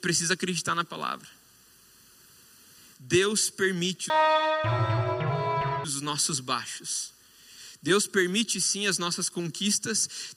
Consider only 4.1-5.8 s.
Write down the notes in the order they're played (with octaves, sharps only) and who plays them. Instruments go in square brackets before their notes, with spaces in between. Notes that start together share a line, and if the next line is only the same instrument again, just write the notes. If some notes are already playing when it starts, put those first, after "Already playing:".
Already playing: [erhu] D#4
[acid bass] A2 [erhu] E4
[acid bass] B2
A2
A2
B2
D#3
[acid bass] C#3 [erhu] E4
[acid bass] C#3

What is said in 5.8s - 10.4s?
os nossos baixos. Deus permite sim as nossas conquistas,